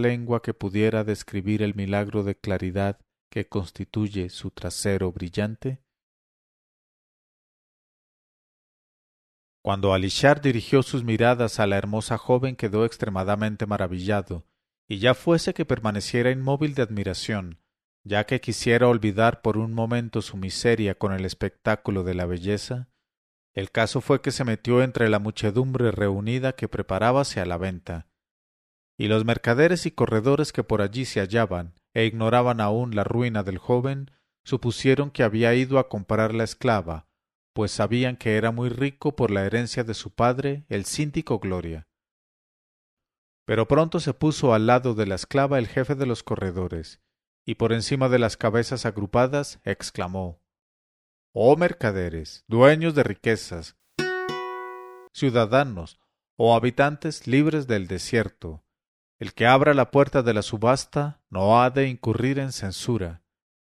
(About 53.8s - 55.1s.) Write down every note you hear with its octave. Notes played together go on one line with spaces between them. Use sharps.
F#4
B4